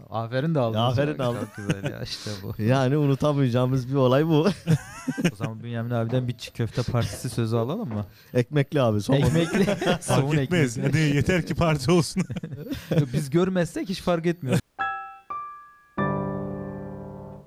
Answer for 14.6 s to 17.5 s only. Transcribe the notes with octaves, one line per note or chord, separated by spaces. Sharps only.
G5 E6 G#6
D6
D1 G1 G2 G3 D6 A6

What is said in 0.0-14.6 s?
Aferin de aldınız. Aferin Çok aldım. güzel ya işte bu. Yani unutamayacağımız bir olay bu. o zaman Bünyamin abiden bir çiğ köfte partisi sözü alalım mı? Ekmekli abi somon. Ekmekli. Fark Savun etmez. ekmekli. Hadi yeter ki parti olsun. Biz görmezsek hiç fark etmiyor.